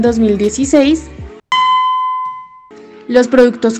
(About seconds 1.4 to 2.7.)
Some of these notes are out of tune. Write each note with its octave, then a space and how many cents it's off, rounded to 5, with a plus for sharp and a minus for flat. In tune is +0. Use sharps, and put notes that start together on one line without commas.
C6 -45